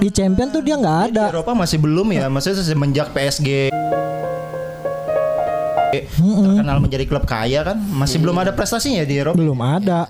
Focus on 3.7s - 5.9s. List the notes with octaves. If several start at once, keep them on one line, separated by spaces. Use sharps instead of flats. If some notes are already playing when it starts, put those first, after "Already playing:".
Already playing: D#3 F5
C#5
C5
C5
C#5
D#5
C#5
F5
D#5
F5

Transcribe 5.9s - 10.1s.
terkenal menjadi klub kaya kan, masih belum ada prestasinya di Eropa. Belum ada.